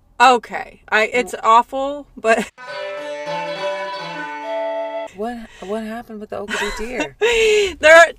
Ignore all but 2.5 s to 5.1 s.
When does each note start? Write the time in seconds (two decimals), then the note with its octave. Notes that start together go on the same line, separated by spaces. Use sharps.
2.58 B3
2.67 C3 C4 D5
2.97 D3 D4
3.26 E3 E4
3.46 E4
3.55 F#3 F#4
3.84 E4
3.92 F#4
3.99 E3 E4
4.13 D3 D4
4.43 E5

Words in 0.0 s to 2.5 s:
okay i it's awful but